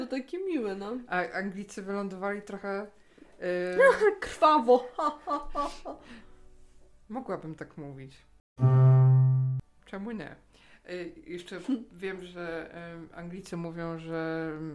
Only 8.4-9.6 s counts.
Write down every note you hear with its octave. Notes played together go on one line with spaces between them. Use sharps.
C3